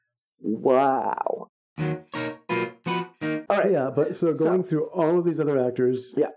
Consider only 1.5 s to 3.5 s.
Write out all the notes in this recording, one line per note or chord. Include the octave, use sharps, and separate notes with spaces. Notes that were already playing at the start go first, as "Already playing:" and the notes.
D#2 D#3 F#3
B2 A#3 D#4 A#4 C#5
B2 F#3 A#3 F4 B4
F3 B3 F#4 B4
D#3 A#3 D#4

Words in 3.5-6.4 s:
All right. Yeah, but so going So- through all of these other actors, Yeah.